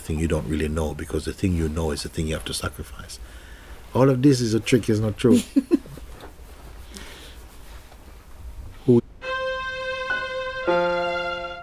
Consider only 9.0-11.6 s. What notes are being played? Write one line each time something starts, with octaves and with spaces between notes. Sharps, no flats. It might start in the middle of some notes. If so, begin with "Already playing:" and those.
C5
F#6
F3 F5